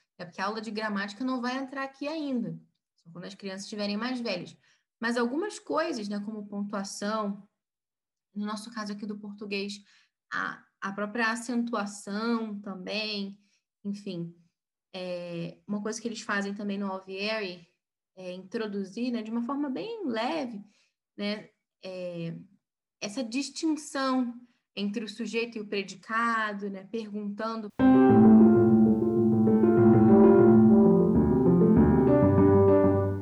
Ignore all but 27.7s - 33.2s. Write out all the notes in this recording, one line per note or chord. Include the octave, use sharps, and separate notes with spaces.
C4
G4
A2
A3
F4
A2
A2
A3
F4
A2
A2
A3
F4
A2
A2
G3
F4
A2
A2
G3
F3
A3
D2
C3
F3
A3
D2
C3
D4
G2
G2
G3
D4
G2